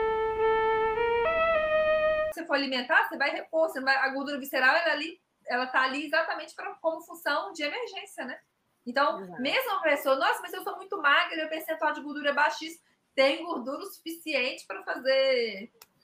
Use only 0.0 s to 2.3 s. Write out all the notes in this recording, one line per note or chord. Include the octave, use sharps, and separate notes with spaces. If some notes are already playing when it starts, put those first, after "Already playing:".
Already playing: A4
A4
A#4
E5
D#5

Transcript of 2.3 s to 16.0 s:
você for alimentar, você vai repor. Você vai, a gordura visceral, ela, ali, ela tá ali exatamente pra, como função de emergência, né? Então, Exato. mesmo uma pessoa, nossa, mas eu sou muito magra, meu percentual de gordura é baixíssimo, tem gordura o suficiente para fazer